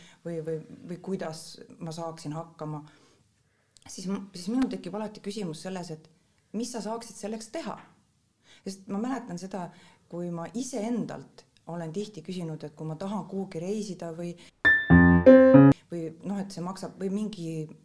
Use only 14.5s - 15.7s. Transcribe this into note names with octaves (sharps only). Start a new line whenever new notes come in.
A6
F2
C4
C#3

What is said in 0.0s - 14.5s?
või, või, või kuidas ma saaksin hakkama, siis, siis minul tekib alati küsimus selles, et mis sa saaksid selleks teha. Sest ma mäletan seda, kui ma iseendalt olen tihti küsinud, et kui ma tahan kuhugi reisida või,